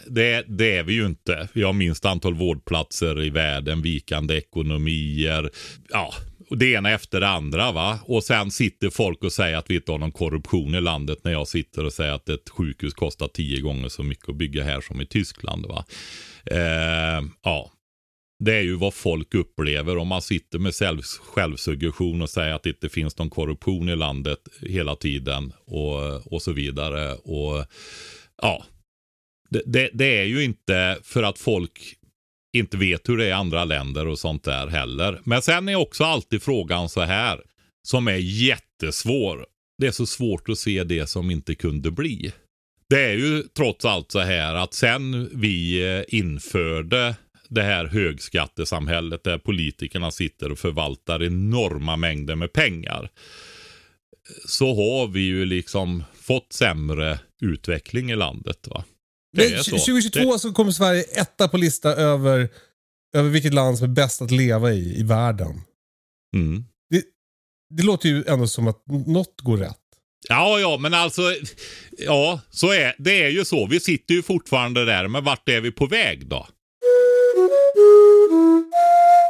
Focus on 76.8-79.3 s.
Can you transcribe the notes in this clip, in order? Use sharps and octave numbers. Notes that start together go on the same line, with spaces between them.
B4
F#4
C#5
G#4
E4
F5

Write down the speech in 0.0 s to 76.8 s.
Det, det är vi ju inte. Vi har minst antal vårdplatser i världen, vikande ekonomier. Ja, det ena efter det andra va. Och sen sitter folk och säger att vi inte har någon korruption i landet när jag sitter och säger att ett sjukhus kostar tio gånger så mycket att bygga här som i Tyskland va. Eh, ja, det är ju vad folk upplever om man sitter med själv, självsuggestion och säger att det inte finns någon korruption i landet hela tiden och, och så vidare. Och ja, det, det, det är ju inte för att folk inte vet hur det är i andra länder och sånt där heller. Men sen är också alltid frågan så här, som är jättesvår. Det är så svårt att se det som inte kunde bli. Det är ju trots allt så här att sen vi eh, införde det här högskattesamhället där politikerna sitter och förvaltar enorma mängder med pengar. Så har vi ju liksom fått sämre utveckling i landet. va. Det är så. 2022 så kommer Sverige etta på lista över, över vilket land som är bäst att leva i, i världen. Det, mm. Det låter ju ändå som att något går rätt. Ja, ja, men alltså, ja, så är det är ju så. Vi sitter ju fortfarande där, men vart är vi på väg då?